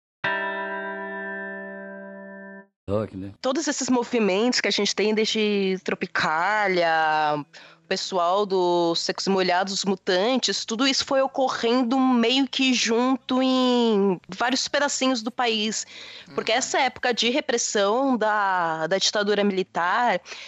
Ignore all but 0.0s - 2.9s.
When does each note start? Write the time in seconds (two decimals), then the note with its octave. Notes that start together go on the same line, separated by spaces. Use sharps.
0.24 G3 D#4 E4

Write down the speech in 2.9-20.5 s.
rock, né? Todos esses movimentos que a gente tem desde Tropicália, pessoal dos Secos Molhados, os Mutantes, tudo isso foi ocorrendo meio que junto em vários pedacinhos do país. Porque essa época de repressão da, da ditadura militar,